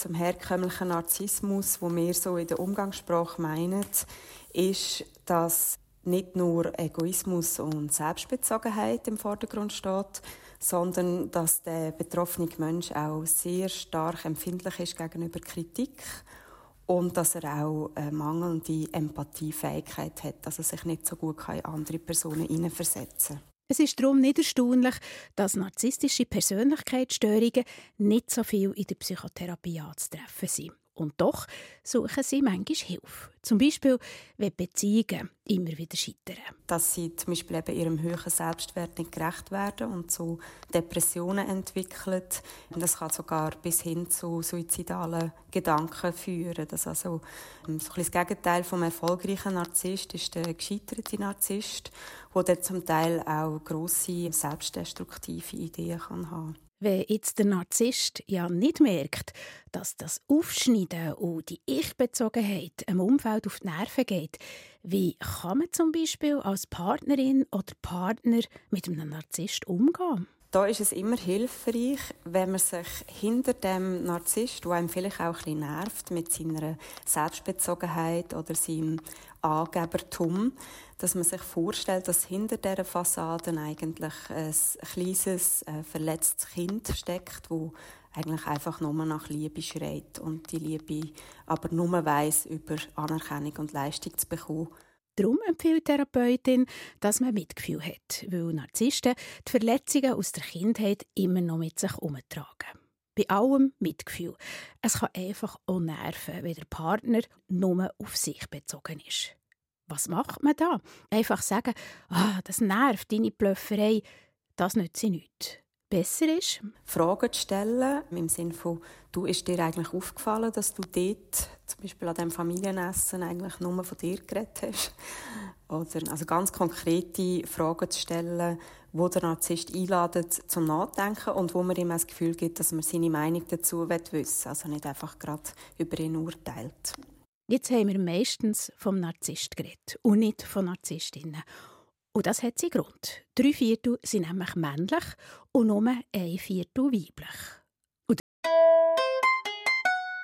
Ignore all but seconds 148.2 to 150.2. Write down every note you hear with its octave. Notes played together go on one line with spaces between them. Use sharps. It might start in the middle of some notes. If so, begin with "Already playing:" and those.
E4
C5
C6
G#4
C6
F#5